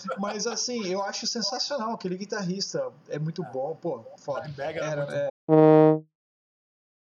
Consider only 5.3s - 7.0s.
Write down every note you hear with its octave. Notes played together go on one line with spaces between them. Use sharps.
D#3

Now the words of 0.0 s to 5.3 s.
Mas assim, eu acho sensacional. Aquele guitarrista é muito é. bom, pô. Foda. Era, era muito é...